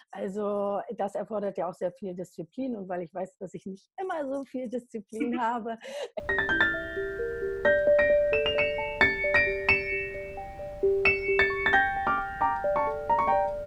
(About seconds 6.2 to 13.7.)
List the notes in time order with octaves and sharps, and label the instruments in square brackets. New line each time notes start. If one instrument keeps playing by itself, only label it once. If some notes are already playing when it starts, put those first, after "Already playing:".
Already playing: [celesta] D5
[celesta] G4 [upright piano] A#6
[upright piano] A6
[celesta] E4 [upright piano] G6
[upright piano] F6 A6
[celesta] E5
G4
A#4
G4
[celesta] D5 [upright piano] G6 A#6
[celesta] D5
[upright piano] A#6 D7
[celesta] D5
[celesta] A4 [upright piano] E7
[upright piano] F7
[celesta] D5 [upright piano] C#7 E7
[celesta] A5
[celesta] G4 [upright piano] A6 C#7
[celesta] D5
[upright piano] A#6 D7
[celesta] G4
[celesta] G4 [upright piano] C#7 E7
[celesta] G4
D5
G5
D5
G4
[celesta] G4 [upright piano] C#7 E7
[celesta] G4
[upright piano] A6 C#7
[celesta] C#6
[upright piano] A6
[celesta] G5 [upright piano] G6 A#6
[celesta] G5
[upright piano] D6 F6
[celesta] G5
[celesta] G5 [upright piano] A#5 D6
[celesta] D5
[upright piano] A5 C#6
[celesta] A4
[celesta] D5 [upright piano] A#5
[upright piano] C#6
[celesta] D5 [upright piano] G5 A#5